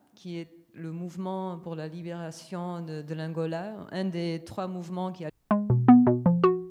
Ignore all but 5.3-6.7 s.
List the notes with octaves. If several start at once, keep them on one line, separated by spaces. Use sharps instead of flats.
G#3
B2
B3
B2
F3
F#4